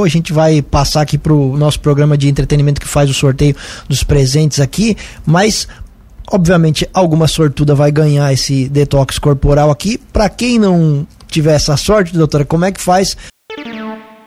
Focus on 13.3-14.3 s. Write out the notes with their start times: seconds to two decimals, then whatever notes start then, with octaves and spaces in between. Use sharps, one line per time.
13.50 A4
13.57 D4
13.65 A#3
13.73 A3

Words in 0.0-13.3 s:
A gente vai passar aqui pro nosso programa de entretenimento que faz o sorteio dos presentes aqui, mas obviamente alguma sortuda vai ganhar esse detox corporal aqui. Para quem não tiver essa sorte, doutora, como é que faz